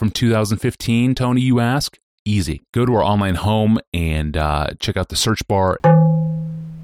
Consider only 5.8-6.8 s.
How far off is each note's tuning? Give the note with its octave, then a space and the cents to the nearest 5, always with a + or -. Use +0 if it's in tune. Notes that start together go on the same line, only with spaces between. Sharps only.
E3 -45 C5 -25 G#5 +0